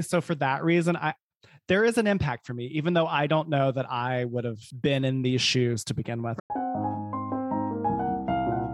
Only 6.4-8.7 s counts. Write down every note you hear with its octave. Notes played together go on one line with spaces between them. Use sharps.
G#5
C4 F#5
G#2
G#5
G#2
C4 C6
C4 C6
G#2 A#5
A#3
C2 G#5
F#5
C2
C2 F5
A#2
F#5
F5